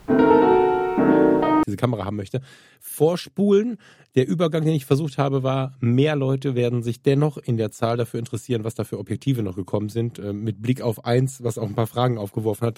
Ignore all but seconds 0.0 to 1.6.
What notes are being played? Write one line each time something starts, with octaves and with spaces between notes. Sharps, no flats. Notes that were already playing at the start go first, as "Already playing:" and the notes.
D2 C3 D#3 A3 C4
A#4
A4
F#4
C3 D#3 F#3 A3 D4
D#4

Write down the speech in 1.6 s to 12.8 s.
diese Kamera haben möchte. Vorspulen. Der Übergang, den ich versucht habe, war, mehr Leute werden sich dennoch in der Zahl dafür interessieren, was da für Objektive noch gekommen sind, äh, mit Blick auf eins, was auch ein paar Fragen aufgeworfen hat.